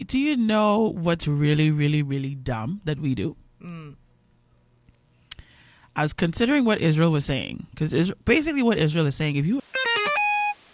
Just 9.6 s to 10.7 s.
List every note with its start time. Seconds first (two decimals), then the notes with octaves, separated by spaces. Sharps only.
9.75 C5
9.86 A#4
9.96 G#4
10.07 D5
10.17 G#5